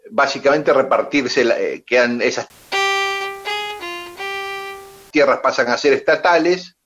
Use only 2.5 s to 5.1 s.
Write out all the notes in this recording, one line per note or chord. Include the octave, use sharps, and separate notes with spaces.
G4
G#4
F4
G4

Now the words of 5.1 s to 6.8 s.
tierras pasan a ser estatales